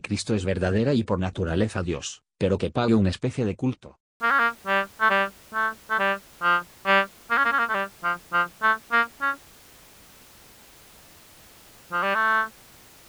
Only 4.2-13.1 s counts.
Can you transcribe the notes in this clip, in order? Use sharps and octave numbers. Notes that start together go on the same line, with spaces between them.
A#3
C#4
A#3
G3
A3
G3
A3
A3
G3
F3
G3
A#3
C#4
A#3
C#4
A#3
A3
G3
F3
F3
A3
A#3
C#4
F3
G3
A3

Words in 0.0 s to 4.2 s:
Cristo es verdadera y por naturaleza Dios, pero que pague una especie de culto.